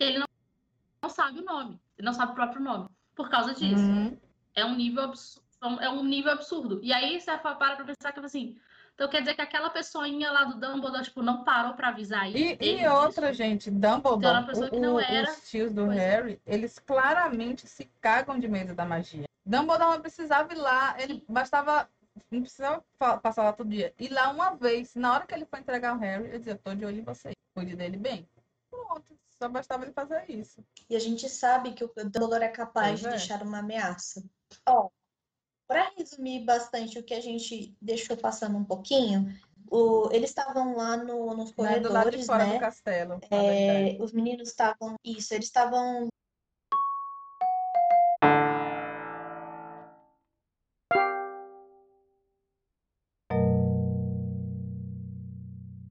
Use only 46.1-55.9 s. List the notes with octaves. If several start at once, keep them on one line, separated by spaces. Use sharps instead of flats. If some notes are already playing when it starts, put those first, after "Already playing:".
C#6
F#5
F5
F5
A1 D3
G4 F5
F#2 B2 F#3 A3 A#4 D#5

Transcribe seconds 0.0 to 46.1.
ele não, não sabe o nome. Ele não sabe o próprio nome. Por causa disso. Uhum. É um nível absurdo é um nível absurdo. E aí você para pra pensar que assim. Então quer dizer que aquela pessoinha lá do Dumbledore, tipo, não parou para avisar ele. E, e outra, gente, Dumbledore, então, o, era... os tios do Harry, eles claramente se cagam de medo da magia. Dumbledore não precisava ir lá, ele bastava não precisava passar lá todo dia. Ir lá uma vez, na hora que ele foi entregar o Harry, ele dizia, eu tô de olho em você, cuide dele bem. Pronto, só bastava ele fazer isso. E a gente sabe que o Dumbledore é capaz de é. deixar uma ameaça. Ó, oh, para resumir bastante o que a gente deixou passando um pouquinho, o, eles estavam lá no, nos corredores, do lado de fora né? do castelo. É, os meninos estavam isso, eles estavam